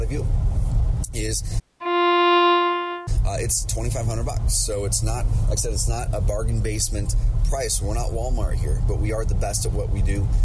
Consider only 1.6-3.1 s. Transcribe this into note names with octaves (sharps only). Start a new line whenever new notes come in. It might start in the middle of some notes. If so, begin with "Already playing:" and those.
F4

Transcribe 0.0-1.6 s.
of you is